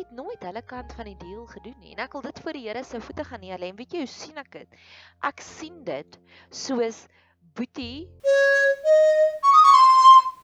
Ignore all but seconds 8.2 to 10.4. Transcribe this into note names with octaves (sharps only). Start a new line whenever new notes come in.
C#5
D#5
C#6
D#6
C#6
C6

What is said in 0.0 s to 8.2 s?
het nooit hulle kant van die deal gedoen nie. En ek wil dit voor die Here se voete gaan neerlê. En weet jy hoe sien ek dit? Ek sien dit soos Boetie